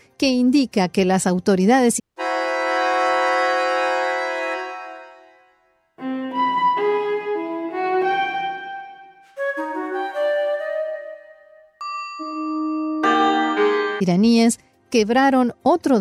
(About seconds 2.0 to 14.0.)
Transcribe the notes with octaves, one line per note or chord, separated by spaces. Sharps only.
E4 F#4 C5 G#5 A#5 B5
C4
B5
G#4
E4
F#4
G5
C#5
D#4
F#4
G5
D5
D#5
D6
D#4
A#3 G4 G6 A6 G7
G#3 C#7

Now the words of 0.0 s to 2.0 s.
que indica que las autoridades